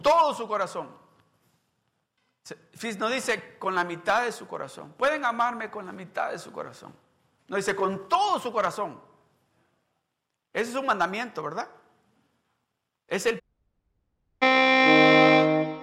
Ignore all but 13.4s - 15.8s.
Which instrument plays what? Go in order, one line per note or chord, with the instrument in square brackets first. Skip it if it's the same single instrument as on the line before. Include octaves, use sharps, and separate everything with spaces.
[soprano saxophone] C4
[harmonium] D#3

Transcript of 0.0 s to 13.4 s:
todo su corazón. No dice con la mitad de su corazón. Pueden amarme con la mitad de su corazón. No dice con todo su corazón. Ese es un mandamiento, ¿verdad? Es el